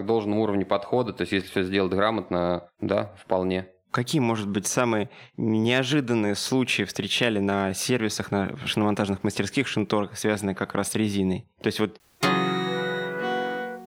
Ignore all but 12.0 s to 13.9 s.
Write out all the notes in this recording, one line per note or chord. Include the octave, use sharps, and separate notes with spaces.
C#3 E3 F#3 F4 F#4 G#4 A#6
B4
A#3 F#4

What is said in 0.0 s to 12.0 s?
должном уровне подхода, то есть если все сделать грамотно, да, вполне. Какие, может быть, самые неожиданные случаи встречали на сервисах, на шиномонтажных мастерских, шинторгах, связанные как раз с резиной? То есть вот